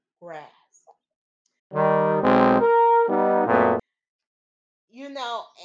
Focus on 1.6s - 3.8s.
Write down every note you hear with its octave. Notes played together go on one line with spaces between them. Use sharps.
D#3 G3
B1 G#3 C4
A#4
G3 B3 D#4
F#2 A#2 A3 B3